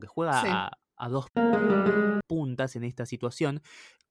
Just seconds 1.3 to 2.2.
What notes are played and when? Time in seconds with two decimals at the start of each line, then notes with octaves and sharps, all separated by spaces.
1.37 A#3
1.53 G#3
1.70 G3
1.86 G#3